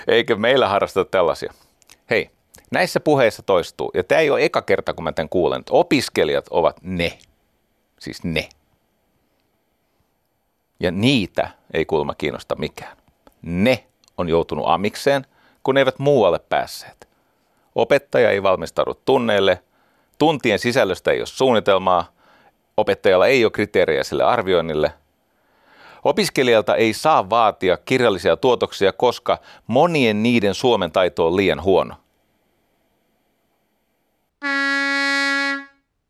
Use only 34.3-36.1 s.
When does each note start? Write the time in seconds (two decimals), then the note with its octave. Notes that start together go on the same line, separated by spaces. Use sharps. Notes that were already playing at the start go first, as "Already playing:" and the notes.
34.44 C#4